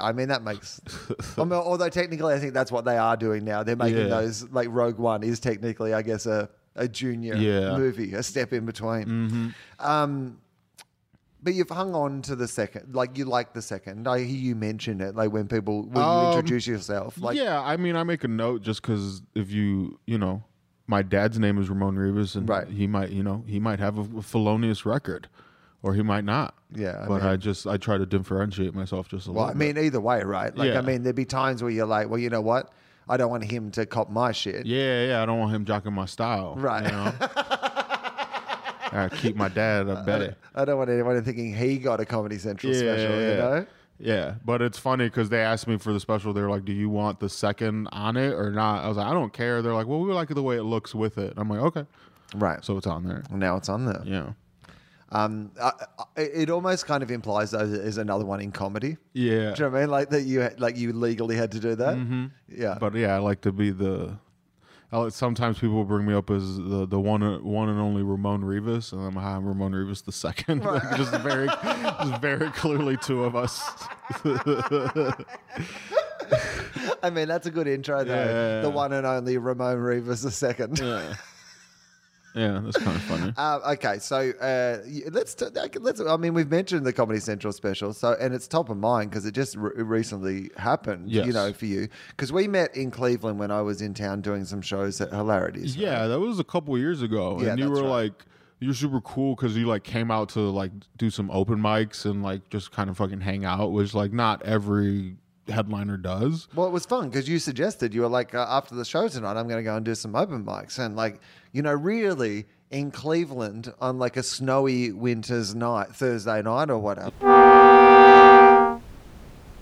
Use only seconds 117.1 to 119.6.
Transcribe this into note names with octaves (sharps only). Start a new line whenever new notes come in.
A#3 B3 G4